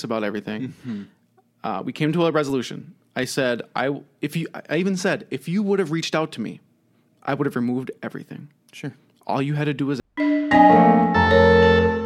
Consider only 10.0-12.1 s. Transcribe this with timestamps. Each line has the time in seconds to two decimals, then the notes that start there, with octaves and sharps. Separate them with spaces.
10.17 D4 D#5
10.51 F#3 C4 D4 D#5 G#5 A#6
10.70 F3 A3 A#3
11.14 F1 A4 A#5
11.31 A#4 C#5
11.63 A5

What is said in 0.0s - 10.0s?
about everything. Mm-hmm. Uh, we came to a resolution. I said, I if you, I even said, if you would have reached out to me, I would have removed everything. Sure. All you had to do was